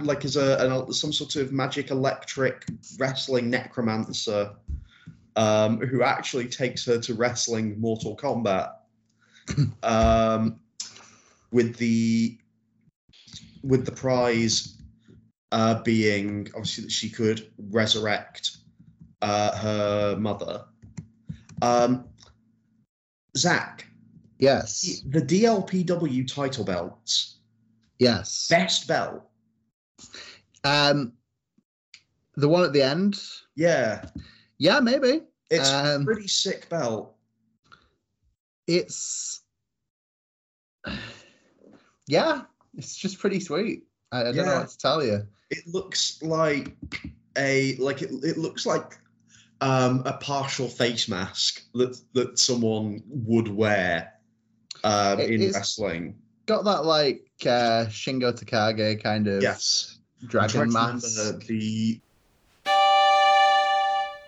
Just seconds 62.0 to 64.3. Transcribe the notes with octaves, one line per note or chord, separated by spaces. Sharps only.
D5 G5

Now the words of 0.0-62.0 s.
like is a an, some sort of magic electric wrestling necromancer um, who actually takes her to wrestling Mortal Kombat um, with the with the prize uh, being obviously that she could resurrect uh, her mother. Um, Zach, Yes. the DLPW title belts, Yes. best belt. Um, the one at the end. Yeah, Yeah, maybe. it's Um, pretty sick belt. It's yeah, it's just pretty sweet. I, I don't know Yeah. what to tell you. It looks like a like it, it looks like um, a partial face mask that that someone would wear um, in wrestling. Got that like uh, Shingo Takagi kind of Yes, dragon mask. remember the